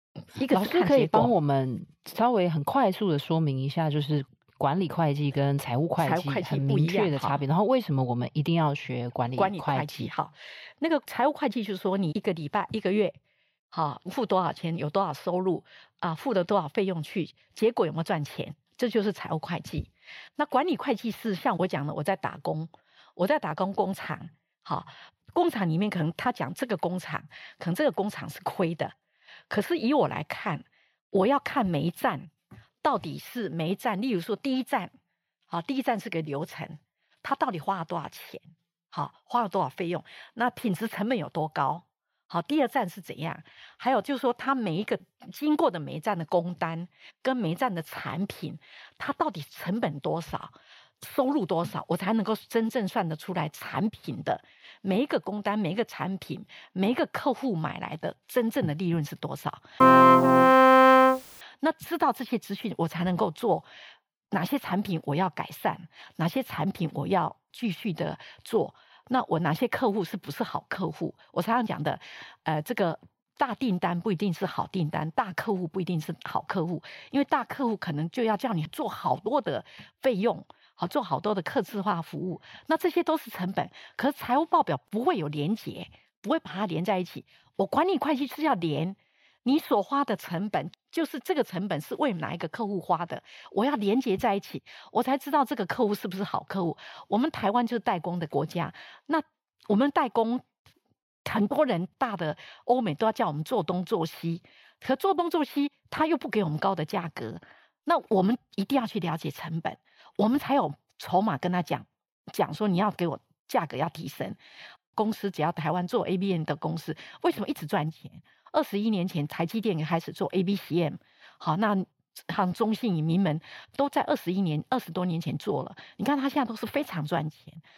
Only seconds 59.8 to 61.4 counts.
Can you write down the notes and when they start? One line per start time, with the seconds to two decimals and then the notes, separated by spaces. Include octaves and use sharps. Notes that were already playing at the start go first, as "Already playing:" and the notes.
Already playing: C3 F3 C4
60.22 C4